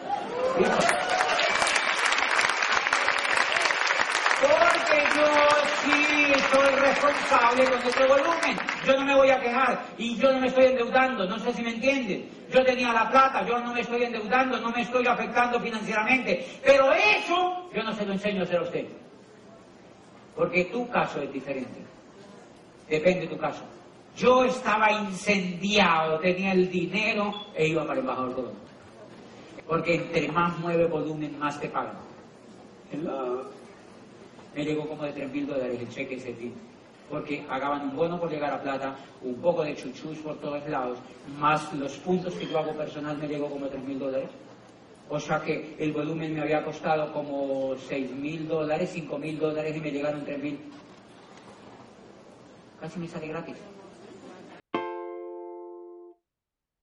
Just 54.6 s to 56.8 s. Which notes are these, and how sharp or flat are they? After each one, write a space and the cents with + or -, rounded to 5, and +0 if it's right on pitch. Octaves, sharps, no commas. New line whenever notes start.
F4 +0 A4 +0 C5 +15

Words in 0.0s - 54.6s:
yo soy responsable con este volumen. Yo no me voy a quejar y yo no me estoy endeudando, no sé si me entienden. Yo tenía la plata, yo no me estoy endeudando, no me estoy afectando financieramente. Pero eso yo no se lo enseño a hacer a usted. Porque tu caso es diferente. Depende de tu caso. Yo estaba incendiado, tenía el dinero e iba para el embajador todo. Porque entre más mueve volumen, más te pagan. Hello me llegó como de 3 mil dólares el cheque ese día. Porque pagaban un bono por llegar a plata, un poco de chuchus por todos lados, más los puntos que yo hago personal me llegó como 3 mil dólares. O sea que el volumen me había costado como 6 mil dólares, 5 mil dólares y me llegaron 3 mil. Casi me sale gratis.